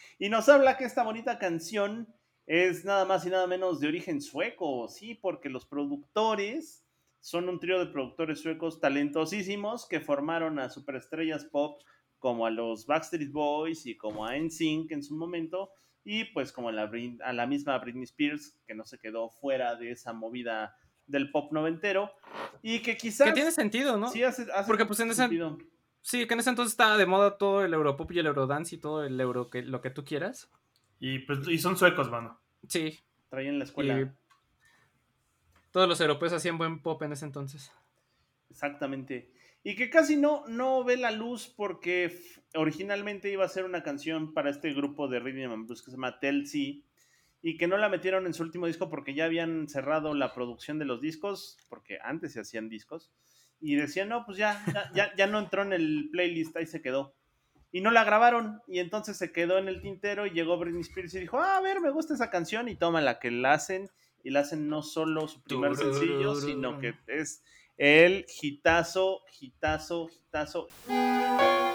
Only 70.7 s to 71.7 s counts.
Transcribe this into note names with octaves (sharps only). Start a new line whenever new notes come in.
B3 G#4 G5
F4 C#5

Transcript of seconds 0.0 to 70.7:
Y nos habla que esta bonita canción es nada más y nada menos de origen sueco, sí, porque los productores son un trío de productores suecos talentosísimos que formaron a superestrellas pop como a los Backstreet Boys y como a NSYNC en su momento y pues como a la, Brin- a la misma Britney Spears que no se quedó fuera de esa movida del pop noventero y que quizás Que tiene sentido, ¿no? sí hace, hace Porque, pues, en ese- sentido. Sí, que en ese entonces estaba de moda todo el Europop y el Eurodance y todo el euro que lo que tú quieras. Y, pues, y son suecos, mano. Sí. traían la escuela. Y todos los europeos hacían buen pop en ese entonces. Exactamente. Y que casi no, no ve la luz porque originalmente iba a ser una canción para este grupo de Rhythm and Blues que se llama Tell C y que no la metieron en su último disco porque ya habían cerrado la producción de los discos, porque antes se hacían discos, y decían, no, pues ya, ya, ya, ya no entró en el playlist, ahí se quedó. Y no la grabaron, y entonces se quedó en el tintero y llegó Britney Spears y dijo, ah, a ver, me gusta esa canción, y toma la que la hacen, y la hacen no solo su primer sencillo, sino que es el hitazo, hitazo, hitazo.